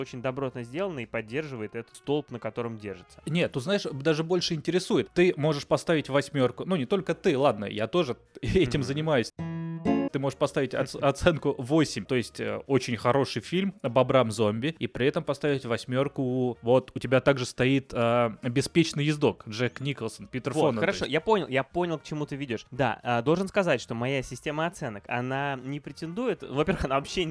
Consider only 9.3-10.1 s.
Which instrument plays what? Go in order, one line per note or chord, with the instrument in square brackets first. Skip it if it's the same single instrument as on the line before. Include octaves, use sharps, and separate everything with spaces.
[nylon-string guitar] E3
A3 C#4 F4